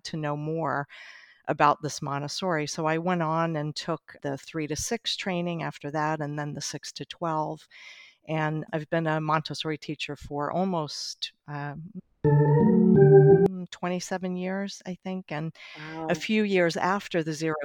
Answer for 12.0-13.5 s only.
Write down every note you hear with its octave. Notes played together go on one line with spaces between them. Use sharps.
D3 A4
A#4
F#3 A3
D3 G4
F3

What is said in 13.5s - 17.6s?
27 years, I think. And wow. a few years after the zero